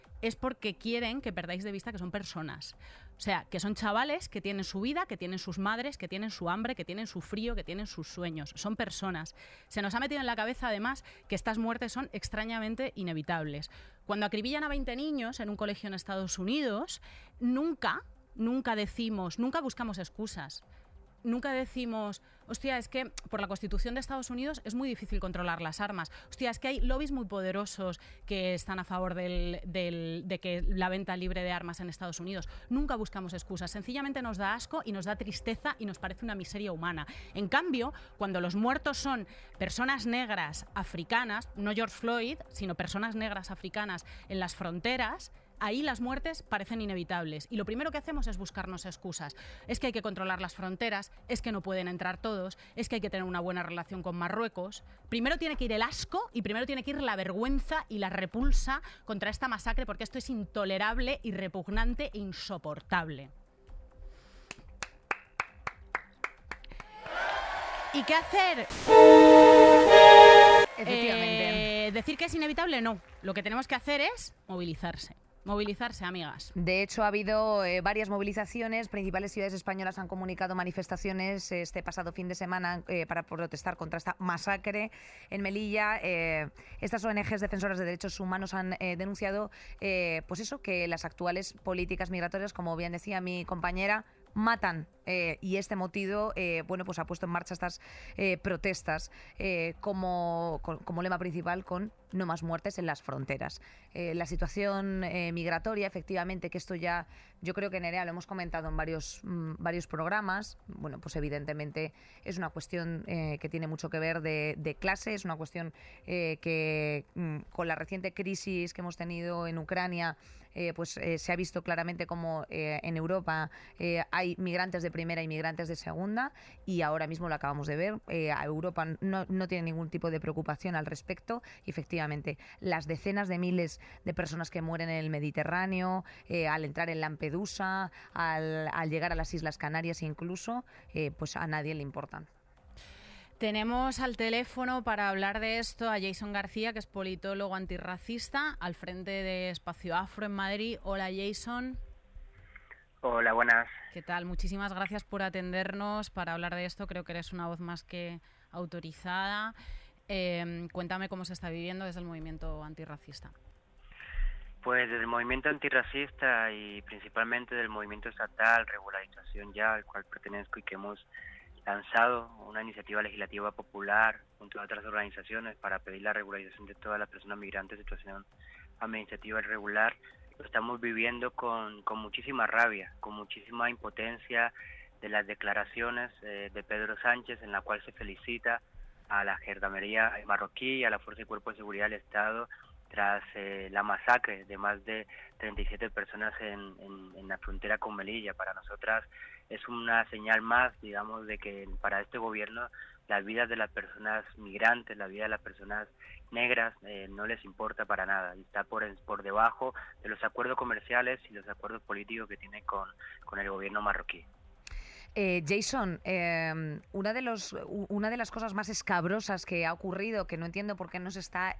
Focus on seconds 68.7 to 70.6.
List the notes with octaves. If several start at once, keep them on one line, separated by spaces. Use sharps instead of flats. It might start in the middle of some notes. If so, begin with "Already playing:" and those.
D#4 A4 B4
G#4 A#4 D5 D#5 G#5 A#5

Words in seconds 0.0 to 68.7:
es porque quieren que perdáis de vista que son personas. O sea, que son chavales que tienen su vida, que tienen sus madres, que tienen su hambre, que tienen su frío, que tienen sus sueños. Son personas. Se nos ha metido en la cabeza, además, que estas muertes son extrañamente inevitables. Cuando acribillan a 20 niños en un colegio en Estados Unidos, nunca nunca decimos, nunca buscamos excusas nunca decimos, hostia, es que por la Constitución de Estados Unidos es muy difícil controlar las armas. Hostia, es que hay lobbies muy poderosos que están a favor de que la venta libre de armas en Estados Unidos. Nunca buscamos excusas. Sencillamente nos da asco y nos da tristeza y nos parece una miseria humana. En cambio, cuando los muertos son personas negras africanas, no George Floyd, sino personas negras africanas en las fronteras, ahí las muertes parecen inevitables y lo primero que hacemos es buscarnos excusas. Es que hay que controlar las fronteras, es que no pueden entrar todos, es que hay que tener una buena relación con Marruecos. Primero tiene que ir el asco y primero tiene que ir la vergüenza y la repulsa contra esta masacre porque esto es intolerable y repugnante e insoportable. ¿Y qué hacer?